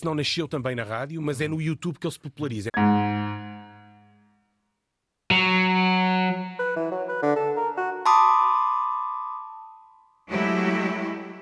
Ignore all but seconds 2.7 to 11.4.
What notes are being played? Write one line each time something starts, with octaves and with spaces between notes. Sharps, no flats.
G#2 G#6
F#3
B4
E3
F#3
B4
D3
A4
A#4
F#4
A5 B5 C6 D6 D#6
F#3 G#3 A3 E4 G4